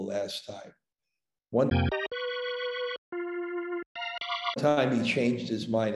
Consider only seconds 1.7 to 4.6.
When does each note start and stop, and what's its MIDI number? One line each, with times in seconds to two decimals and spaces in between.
1.71 1.89 41
1.71 1.89 48
1.71 1.89 58
1.71 1.89 79
1.71 1.89 80
1.92 2.06 67
1.92 2.06 75
1.92 2.06 82
2.12 2.96 71
2.12 2.96 85
3.12 3.82 65
3.96 4.17 77
3.96 4.17 82
4.21 4.54 77
4.21 4.54 83
4.21 4.54 85
4.21 4.54 86